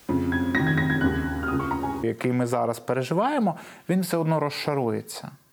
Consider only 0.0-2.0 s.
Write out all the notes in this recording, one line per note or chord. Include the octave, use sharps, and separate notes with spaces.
F2 C#3
G#6
F2 D#3 A#6
G#6
A#6
G#6
D#2 C#3 F#6
F6
C#2 C#3 D#6
C#6
A#5
G#5